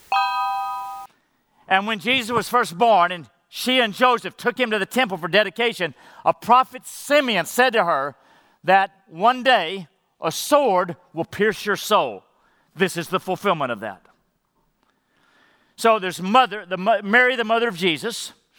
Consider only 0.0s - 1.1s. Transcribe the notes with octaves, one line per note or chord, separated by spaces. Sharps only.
G5 B5 D#6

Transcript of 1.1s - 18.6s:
And when Jesus was first born, and she and Joseph took him to the temple for dedication, a prophet Simeon said to her that one day a sword will pierce your soul. This is the fulfillment of that. So there's mother, the, Mary, the mother of Jesus,